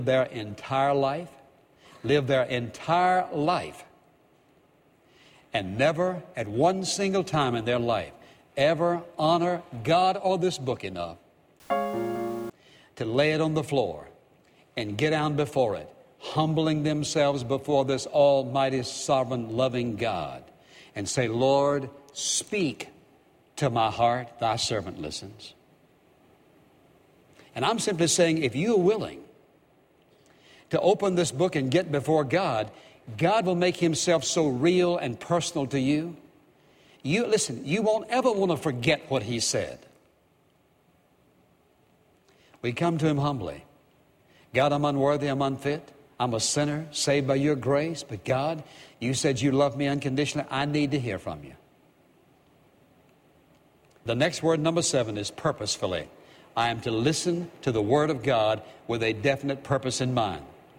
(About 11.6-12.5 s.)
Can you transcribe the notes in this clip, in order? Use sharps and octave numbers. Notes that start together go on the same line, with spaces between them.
G#3 C#5 F5
A#2
A#2